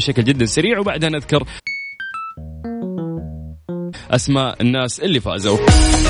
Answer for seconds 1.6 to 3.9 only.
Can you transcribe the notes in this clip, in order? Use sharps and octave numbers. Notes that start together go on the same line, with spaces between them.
C#7
G6
E6
D#2
A#3
F#3
E3
D#2
F3